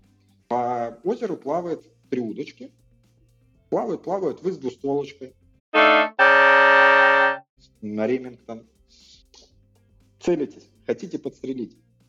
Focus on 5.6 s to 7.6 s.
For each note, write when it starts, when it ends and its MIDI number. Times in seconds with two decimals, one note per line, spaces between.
5.75 6.02 57
5.75 6.02 62
5.75 6.02 63
5.75 6.02 69
5.75 6.02 76
5.75 6.02 77
6.19 7.30 49
6.19 7.30 74
6.19 7.30 79
6.19 7.30 81
6.19 7.30 82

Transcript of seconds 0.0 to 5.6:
По озеру плавает три удочки. Плавают, плавают, вы с двустволочкой